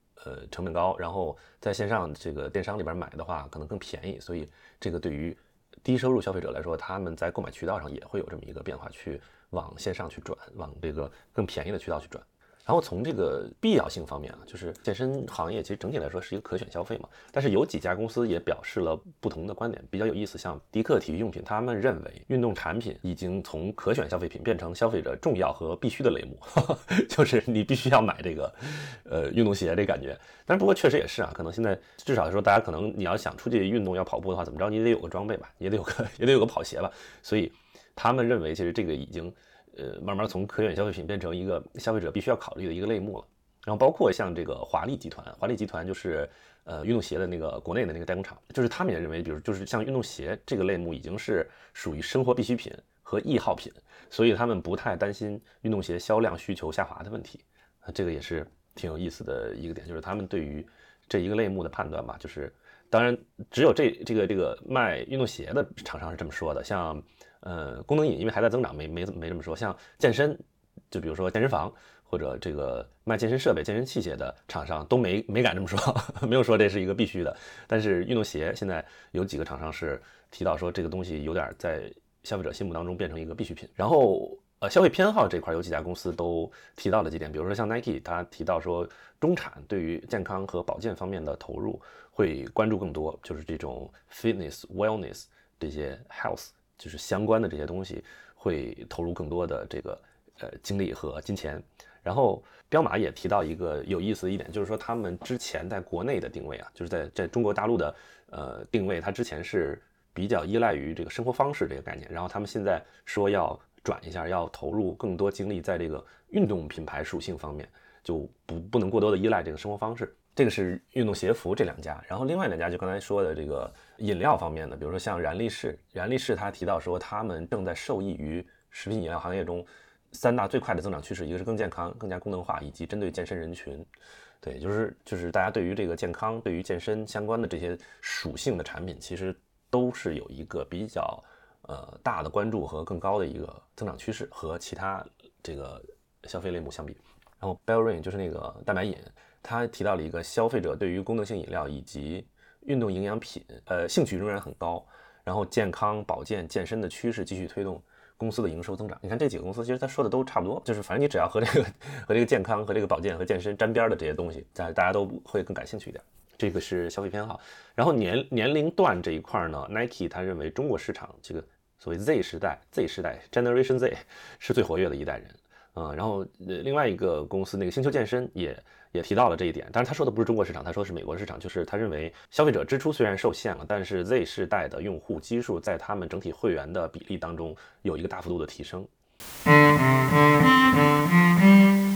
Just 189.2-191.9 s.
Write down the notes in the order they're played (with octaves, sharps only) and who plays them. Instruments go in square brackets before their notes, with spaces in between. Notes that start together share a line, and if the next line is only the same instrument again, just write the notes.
[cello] D3
C3
D3
C4
D3
F3
G3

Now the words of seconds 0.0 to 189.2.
呃成本高，然后在线上这个电商里边买的话可能更便宜，所以这个对于。低收入消费者来说，他们在购买渠道上也会有这么一个变化，去往线上去转，往这个更便宜的渠道去转。然后从这个必要性方面啊，就是健身行业其实整体来说是一个可选消费嘛。但是有几家公司也表示了不同的观点，比较有意思。像迪克体育用品，他们认为运动产品已经从可选消费品变成消费者重要和必须的类目，就是你必须要买这个呃运动鞋这感觉。但是不过确实也是啊，可能现在至少说大家可能你要想出去运动要跑步的话，怎么着你得有个装备吧，也得有个 也得有个跑鞋吧。所以他们认为其实这个已经。呃，慢慢从可选消费品变成一个消费者必须要考虑的一个类目了。然后包括像这个华丽集团，华丽集团就是呃运动鞋的那个国内的那个代工厂，就是他们也认为，比如就是像运动鞋这个类目已经是属于生活必需品和易耗品，所以他们不太担心运动鞋销量需求下滑的问题。这个也是挺有意思的一个点，就是他们对于这一个类目的判断吧，就是。当然，只有这这个这个卖运动鞋的厂商是这么说的。像呃功能饮，因为还在增长，没没没这么说。像健身，就比如说健身房或者这个卖健身设备、健身器械的厂商都没没敢这么说，没有说这是一个必须的。但是运动鞋现在有几个厂商是提到说这个东西有点在消费者心目当中变成一个必需品。然后。消费偏好这块有几家公司都提到了几点，比如说像 Nike，他提到说 中产对于健康和保健方面的投入会关注更多，就是这种 fitness、wellness 这些 health 就是相关的这些东西 会投入更多的这个呃精力和金钱。然后彪马也提到一个有意思的一点，就是说他们之前在国内的定位啊，就是在在中国大陆的呃定位，它之前是比较依赖于这个生活方式这个概念，然后他们现在说要。转一下，要投入更多精力在这个运动品牌属性方面，就不不能过多的依赖这个生活方式。这个是运动鞋服这两家，然后另外两家就刚才说的这个饮料方面的，比如说像燃力士，燃力士他提到说他们正在受益于食品饮料行业中三大最快的增长趋势，一个是更健康、更加功能化，以及针对健身人群。对，就是就是大家对于这个健康、对于健身相关的这些属性的产品，其实都是有一个比较。呃，大的关注和更高的一个增长趋势，和其他这个消费类目相比，然后 Bellring 就是那个蛋白饮，他提到了一个消费者对于功能性饮料以及运动营养品，呃，兴趣仍然很高。然后健康、保健、健身的趋势继续推动公司的营收增长。你看这几个公司，其实他说的都差不多，就是反正你只要和这个和这个健康和这个保健和健身沾边的这些东西，大大家都会更感兴趣一点。这个是消费偏好。然后年年龄段这一块呢，Nike 他认为中国市场这个 所谓 Z 时代，Z 时代 Generation Z 是最活跃的一代人。嗯，然后，另外一个公司那个星球健身也 也提到了这一点，但是他说的不是中国市场，他说是美国市场，就是他认为消费者支出虽然受限了，但是 Z 世代的用户基数在他们整体会员的比例当中有一个大幅度的提升，